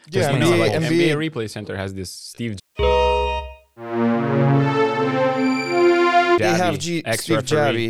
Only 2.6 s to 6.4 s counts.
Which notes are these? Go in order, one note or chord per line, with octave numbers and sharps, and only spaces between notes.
C2 G#4 B4 D#5 A#5
A#2
C#3
A4
C4
D7
F4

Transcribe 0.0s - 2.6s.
Yeah, NBA, know, like NBA, NBA, Replay Center has this Steve Javie.